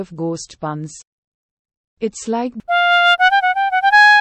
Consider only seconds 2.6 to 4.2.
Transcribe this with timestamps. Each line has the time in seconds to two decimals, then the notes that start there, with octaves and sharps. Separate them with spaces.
2.69 F5
3.19 F#5
3.31 G5
3.42 F#5
3.55 G5
3.71 F#5
3.82 G5
3.92 G#5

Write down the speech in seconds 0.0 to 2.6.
of ghost puns? It's like